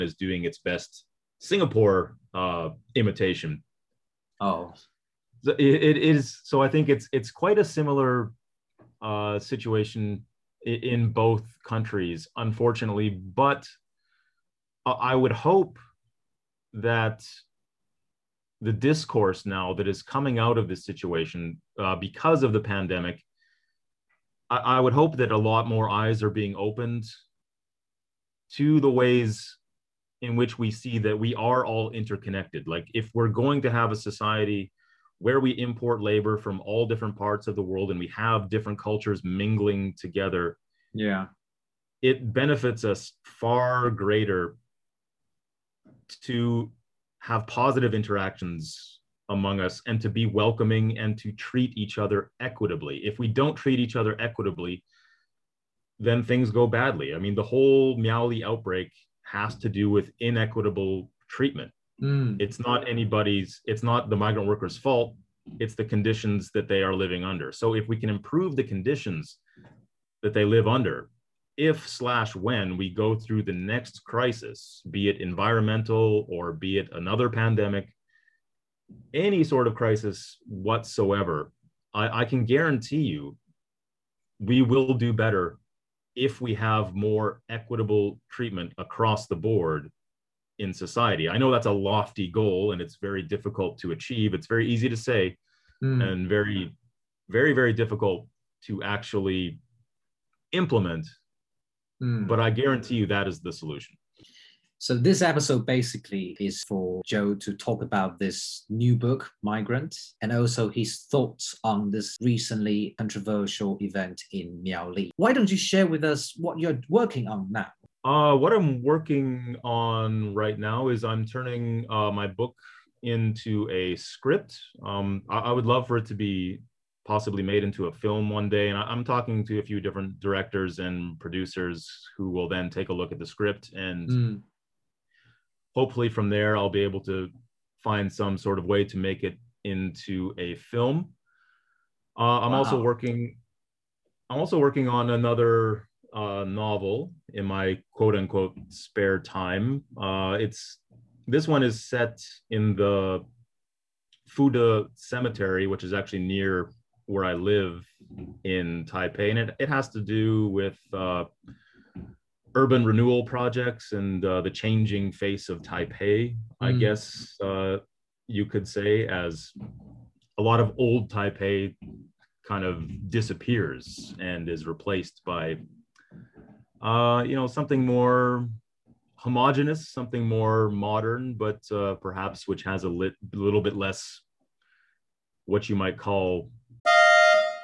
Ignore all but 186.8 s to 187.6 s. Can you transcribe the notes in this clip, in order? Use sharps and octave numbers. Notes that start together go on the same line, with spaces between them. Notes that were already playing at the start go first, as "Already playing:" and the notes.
D#5 F5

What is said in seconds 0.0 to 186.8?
is doing its best Singapore uh, imitation. Oh, it, it is. So I think it's it's quite a similar uh, situation in, in both countries, unfortunately. But I would hope that the discourse now that is coming out of this situation uh, because of the pandemic, I, I would hope that a lot more eyes are being opened to the ways in which we see that we are all interconnected. Like, if we're going to have a society where we import labor from all different parts of the world and we have different cultures mingling together, yeah, it benefits us far greater to have positive interactions among us and to be welcoming and to treat each other equitably. If we don't treat each other equitably, then things go badly. I mean, the whole Miaoli outbreak has to do with inequitable treatment. Mm. It's not anybody's, it's not the migrant workers' fault. It's the conditions that they are living under. So if we can improve the conditions that they live under, if slash when we go through the next crisis, be it environmental or be it another pandemic, any sort of crisis whatsoever, I, I can guarantee you we will do better if we have more equitable treatment across the board in society. I know that's a lofty goal and it's very difficult to achieve. It's very easy to say mm. and very, very, very difficult to actually implement. Mm. But I guarantee you that is the solution. So this episode basically is for Joe to talk about this new book, Migrant, and also his thoughts on this recently controversial event in Miaoli. Why don't you share with us what you're working on now? Uh, what I'm working on right now is I'm turning uh, my book into a script. Um, I, I, would love for it to be possibly made into a film one day. And I, am talking to a few different directors and producers who will then take a look at the script and mm hopefully from there I'll be able to find some sort of way to make it into a film. Uh, I'm wow. also working. I'm also working on another uh, novel in my quote unquote spare time. Uh, it's this one is set in the Fude Cemetery, which is actually near where I live in Taipei, and it, it has to do with uh, urban renewal projects and uh, the changing face of Taipei, mm. I guess uh, you could say, as a lot of old Taipei kind of disappears and is replaced by, uh, you know, something more homogenous, something more modern, but uh, perhaps which has a lit, little bit less what you might call